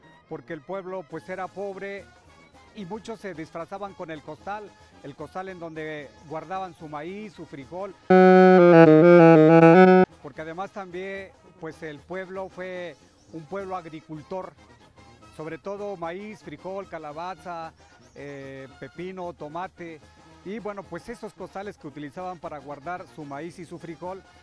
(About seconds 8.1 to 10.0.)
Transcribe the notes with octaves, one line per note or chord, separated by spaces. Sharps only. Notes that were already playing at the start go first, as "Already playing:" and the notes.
Already playing: F#3
F3
E3
D#3
F3
E3
D#3
E3
E3
F#3
F#3